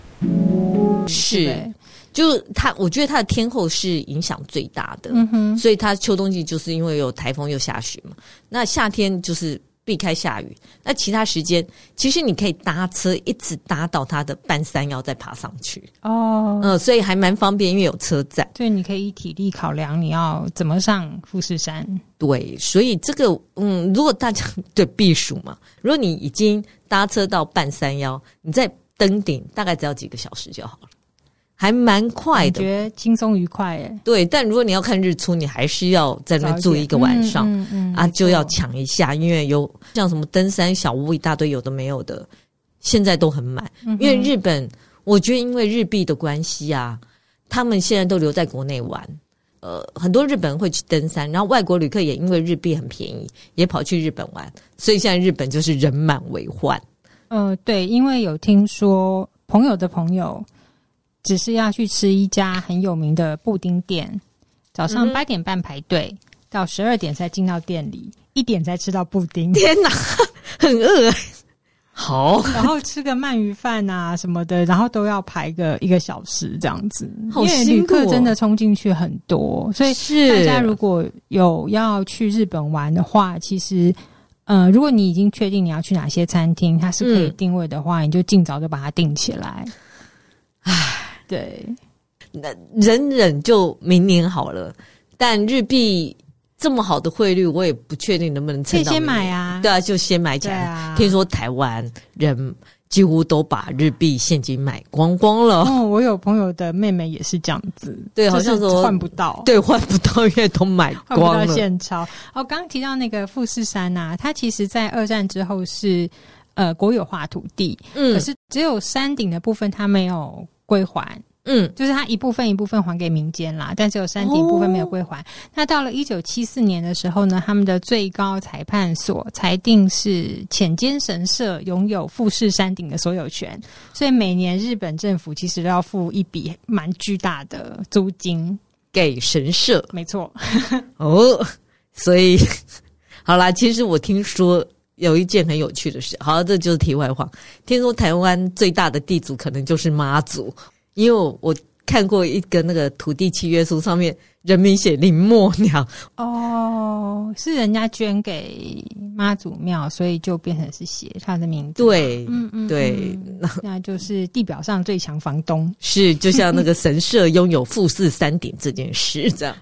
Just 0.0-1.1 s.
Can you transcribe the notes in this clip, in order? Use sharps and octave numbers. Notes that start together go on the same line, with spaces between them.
F3 G3 A3 C#4 E4
F#4
G#3 C#4 G#4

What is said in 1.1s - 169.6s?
是，就它，我觉得它的天候是影响最大的，嗯哼，所以它秋冬季就是因为有台风又下雪嘛，那夏天就是。避开下雨，那其他时间其实你可以搭车一直搭到它的半山腰再爬上去哦，嗯，所以还蛮方便，因为有车站。对，你可以以体力考量你要怎么上富士山。对，所以这个嗯，如果大家对避暑嘛，如果你已经搭车到半山腰，你再登顶大概只要几个小时就好了。还蛮快的，感觉轻松愉快诶。对，但如果你要看日出，你还是要在那边住一个晚上，嗯嗯嗯、啊，就要抢一下，因为有像什么登山小屋一大堆，有的没有的，现在都很满。嗯、因为日本，我觉得因为日币的关系啊，他们现在都留在国内玩。呃，很多日本人会去登山，然后外国旅客也因为日币很便宜，也跑去日本玩，所以现在日本就是人满为患。呃，对，因为有听说朋友的朋友。只是要去吃一家很有名的布丁店，早上八点半排队，嗯、到十二点才进到店里，一点才吃到布丁。天哪，很饿！好，然后吃个鳗鱼饭啊什么的，然后都要排个一个小时这样子，好辛苦哦，因为旅客真的冲进去很多，所以大家如果有要去日本玩的话，其实，呃，如果你已经确定你要去哪些餐厅，它是可以定位的话，嗯、你就尽早就把它定起来。唉，对，那忍忍就明年好了，但日币。这么好的汇率，我也不确定能不能撑到。可以先买啊，对啊，就先买起来。啊、听说台湾人几乎都把日币现金买光光了。哦，我有朋友的妹妹也是这样子，对，好像说换不到，对，换不到，因为都买光了。现钞。哦，刚刚提到那个富士山呐、啊，它其实在二战之后是呃国有化土地，嗯，可是只有山顶的部分它没有归还。嗯，就是它一部分一部分还给民间啦，但只有山顶部分没有归还。哦、那到了一九七四年的时候呢，他们的最高裁判所裁定是浅间神社拥有富士山顶的所有权，所以每年日本政府其实都要付一笔蛮巨大的租金给神社。没错，哦，所以好啦，其实我听说有一件很有趣的事，好，这就是题外话。听说台湾最大的地主可能就是妈祖。因为我看过一个那个土地契约书，上面人民写林默娘哦，是人家捐给妈祖庙，所以就变成是写他的名字。对，嗯嗯，对，那 那就是地表上最强房东，是就像那个神社拥有富士山顶这件事这样。